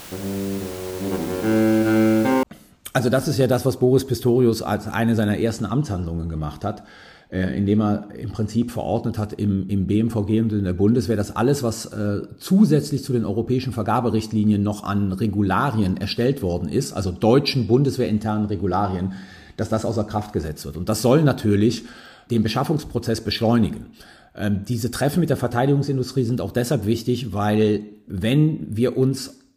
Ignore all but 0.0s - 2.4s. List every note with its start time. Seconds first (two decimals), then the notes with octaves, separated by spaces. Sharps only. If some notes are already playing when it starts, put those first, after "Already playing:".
0.11 F#2
0.17 G2
0.58 F#2
1.00 G2
1.09 F#2
1.18 E2
1.26 F#2
1.42 A2
1.83 A2
2.24 C3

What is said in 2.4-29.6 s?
Also das ist ja das, was Boris Pistorius als eine seiner ersten Amtshandlungen gemacht hat, äh, indem er im Prinzip verordnet hat im, im BMVG und in der Bundeswehr, dass alles, was äh, zusätzlich zu den europäischen Vergaberichtlinien noch an Regularien erstellt worden ist, also deutschen bundeswehrinternen Regularien, dass das außer Kraft gesetzt wird. Und das soll natürlich den Beschaffungsprozess beschleunigen. Ähm, diese Treffen mit der Verteidigungsindustrie sind auch deshalb wichtig, weil wenn wir uns